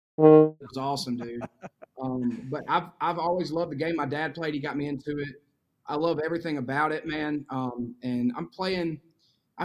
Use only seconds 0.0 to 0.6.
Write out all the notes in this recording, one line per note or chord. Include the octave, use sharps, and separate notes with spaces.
D#3